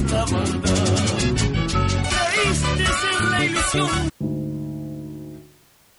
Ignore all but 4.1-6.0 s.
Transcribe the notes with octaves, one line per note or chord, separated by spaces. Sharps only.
D2 G#2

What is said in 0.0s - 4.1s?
la maldad ilusión